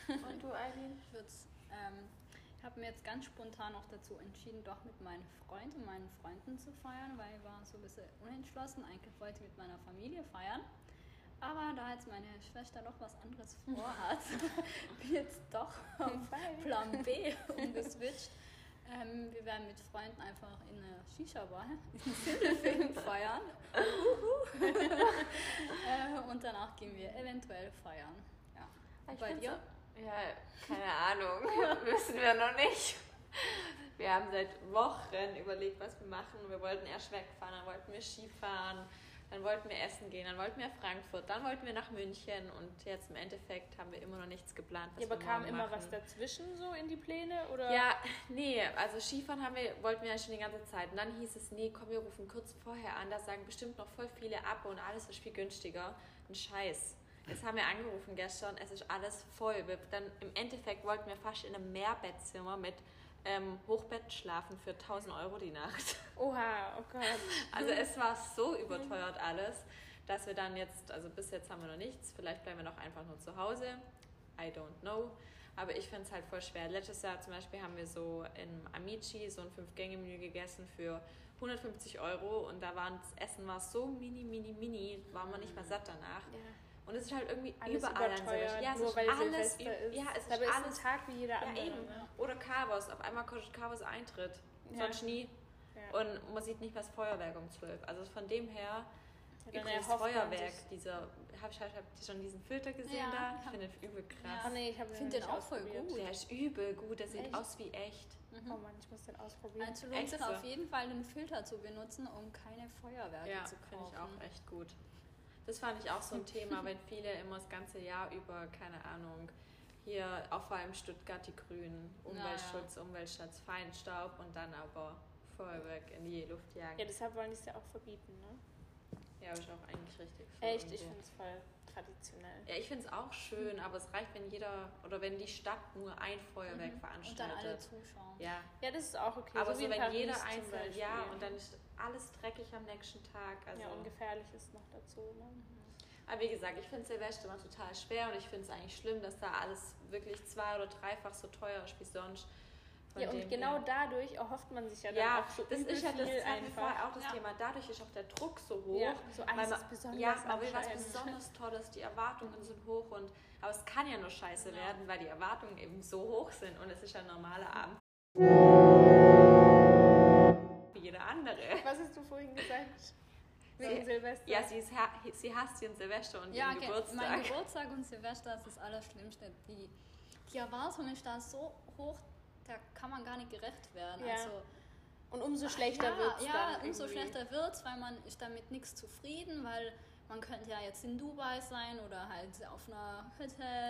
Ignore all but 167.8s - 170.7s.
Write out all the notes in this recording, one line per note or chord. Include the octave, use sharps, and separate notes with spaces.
D#2 A2 E3 F3 F#4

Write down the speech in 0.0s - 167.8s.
Und du, Eileen? Ich ähm, ich habe mir jetzt ganz spontan auch dazu entschieden, doch mit meinem Freund und meinen Freunden zu feiern, weil ich war so ein bisschen unentschlossen. Eigentlich wollte ich mit meiner Familie feiern. Aber da jetzt meine Schwester noch was anderes vorhat, bin jetzt doch auf. Plan B umgeswitcht. Ähm, wir werden mit Freunden einfach in einer Shisha-Bar in Sindelfingen feiern. äh, und danach gehen wir eventuell feiern. Ja. Ich Bei dir? so- Ja, keine Ahnung. Wissen wir noch nicht. Wir haben seit Wochen überlegt, was wir machen. Wir wollten erst wegfahren, dann wollten wir Skifahren, dann wollten wir essen gehen, dann wollten wir Frankfurt, dann wollten wir nach München und jetzt im Endeffekt haben wir immer noch nichts geplant. Was Ja, aber wir kam immer machen. was dazwischen so in die Pläne? Oder? Ja, nee, also Skifahren haben wir, wollten wir ja schon die ganze Zeit. Und dann hieß es, nee, komm, wir rufen kurz vorher an, da sagen bestimmt noch voll viele ab und alles ist viel günstiger. Ein Scheiß. Jetzt haben wir angerufen gestern, es ist alles voll. Wir, dann im Endeffekt wollten wir fast in einem Mehrbettzimmer mit ähm, Hochbett schlafen für 1000 Euro die Nacht. Oha, oh Gott. Also es war so überteuert alles, dass wir dann jetzt, also bis jetzt haben wir noch nichts, vielleicht bleiben wir noch einfach nur zu Hause. I don't know. Aber ich finde es halt voll schwer. Letztes Jahr zum Beispiel haben wir so im Amici so ein Fünf-Gänge-Menü gegessen für 150 Euro und da war das Essen war so mini, mini, mini, war man nicht mal satt danach. Ja. Und es ist halt irgendwie Alles überall an überteuert. Ja, es nur ist weil alles, ist. ja, es ist Dabei ist alles ein Tag wie jeder ja, andere. eben. Oder Carvos. Auf einmal kostet Carvos Eintritt. Ja. Sonst nie. Ja. Und man sieht nicht mal das Feuerwerk um 12. Also von dem her, Ja, übrigens Feuerwerk, dieser, hab ich, hab ich schon diesen Filter gesehen Ja, da? ich Ich hab- finde den übel krass. Oh nee, ich habe Ich find den auch voll gut. Der ist übel gut, der sieht Echt? aus wie echt. Oh Mann, ich muss den ausprobieren. Also lohnt Echt sich so? auf jeden Fall, einen Filter zu benutzen, um keine Feuerwerke Ja, zu finde kaufen. ich auch echt gut. Das fand ich auch so ein Thema, wenn viele immer das ganze Jahr über, keine Ahnung, hier auch vor allem Stuttgart die Grünen, Umweltschutz, Umweltschutz, Feinstaub und dann aber Feuerwerk in die Luft jagen. Ja, deshalb wollen die es ja auch verbieten, ne? Ja, aber ist auch eigentlich richtig. Echt, ich irgendwo. finde es voll traditionell. Ja, ich finde es auch schön, aber es reicht, wenn jeder oder wenn die Stadt nur ein Feuerwerk Und dann alle veranstaltet. zuschauen. Ja, Ja, das ist auch okay. aber so so, wenn jeder einzeln, ja, und dann ist alles dreckig am nächsten Tag. Also. ja, und gefährlich ist noch dazu. Ne? Aber wie gesagt, ich finde Silvester immer total schwer und ich finde es eigentlich schlimm, dass da alles wirklich zwei- oder dreifach so teuer ist wie sonst. Ja, und genau her- dadurch erhofft man sich ja dann Ja, auch so das übel ist ja das, viel einfach. auch das Ja. Thema. Dadurch ist auch der Druck so hoch. Ja, so weil alles man, ist besonders Ja, man will was besonders Tolles, die Erwartungen sind hoch und aber es kann ja nur scheiße Ja. werden, weil die Erwartungen eben so hoch sind und es ist ja ein normaler Abend